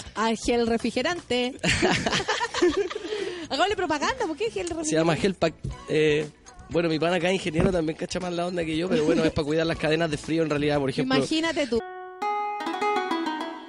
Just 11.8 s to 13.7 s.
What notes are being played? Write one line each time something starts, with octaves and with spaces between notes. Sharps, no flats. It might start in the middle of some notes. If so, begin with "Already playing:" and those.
Already playing: F#4
G#4
D#4
E4
F#4
G#4
F#4
E4
D#4
E4